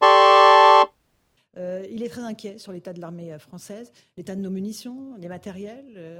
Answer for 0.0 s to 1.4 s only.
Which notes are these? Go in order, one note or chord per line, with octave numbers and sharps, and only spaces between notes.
G4 A4 D5 A5 C6 C#6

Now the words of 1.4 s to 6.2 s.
il est très inquiet sur l'état de l'armée française, l'état de nos munitions, des matériels,